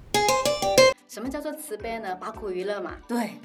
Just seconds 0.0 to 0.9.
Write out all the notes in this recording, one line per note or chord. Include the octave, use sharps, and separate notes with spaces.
G#4
C5
D5
G4
C5